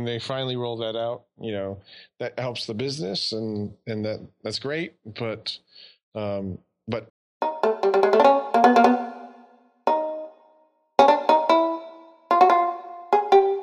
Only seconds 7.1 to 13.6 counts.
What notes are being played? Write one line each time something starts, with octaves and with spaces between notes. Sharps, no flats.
D#4
A3
G3
G3
G#3
A3
D4
C#4
A#3
B3
A#3
B3
D#4
C#4
D4
D#4
E4
F4
F#4
F4
G#4
G4